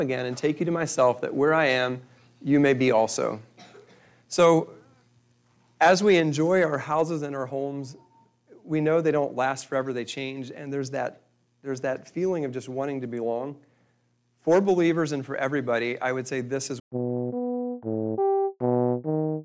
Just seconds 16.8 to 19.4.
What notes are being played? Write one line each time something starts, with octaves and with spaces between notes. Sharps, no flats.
B2
B3
A2
G4
B2
D#3